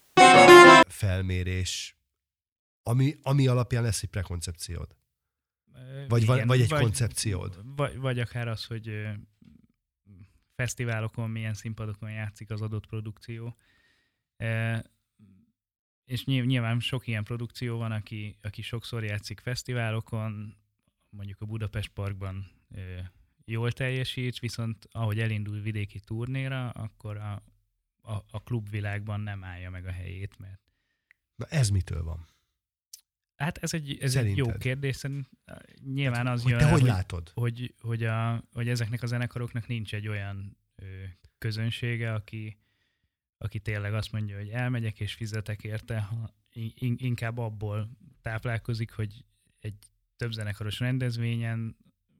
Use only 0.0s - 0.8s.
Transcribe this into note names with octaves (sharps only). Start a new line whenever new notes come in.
C4 F#4
A#2 C#5
F4
C4 E4